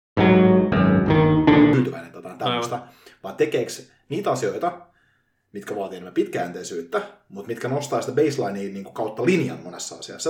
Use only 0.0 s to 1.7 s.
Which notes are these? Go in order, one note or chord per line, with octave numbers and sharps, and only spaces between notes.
A1 G#2 D#3 F#3
G#1 C#2 F#2
G1 D#2 D#3
D#1 A#1 D3 D4